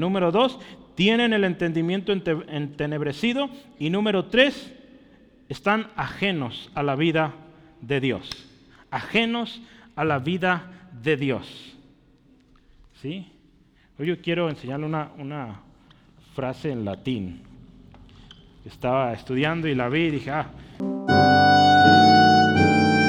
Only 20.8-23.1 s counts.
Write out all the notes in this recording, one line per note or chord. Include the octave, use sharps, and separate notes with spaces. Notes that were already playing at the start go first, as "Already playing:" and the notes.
Already playing: G3 C4
G2 D3 G3 C4 F#5
G2 D#3 F#3 A3
G2 D#3 F#3 A3 G5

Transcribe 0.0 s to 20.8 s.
Número dos, tienen el entendimiento entenebrecido. Y número tres, están ajenos a la vida de Dios. Ajenos a la vida de Dios. ¿Sí? Hoy yo quiero enseñarle una, una frase en latín estaba estudiando y la vi y dije, ah,